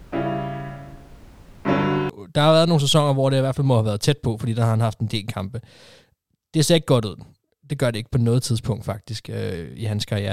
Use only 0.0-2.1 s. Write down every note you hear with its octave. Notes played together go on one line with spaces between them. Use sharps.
C#3 G3 C#4 E4
G2 D3 F#3 C#4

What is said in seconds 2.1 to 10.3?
Der har været nogle sæsoner, hvor det i hvert fald må have været tæt på, fordi der har han haft en del kampe. Det ser ikke godt ud det gør det ikke på noget tidspunkt faktisk øh, i hans karriere.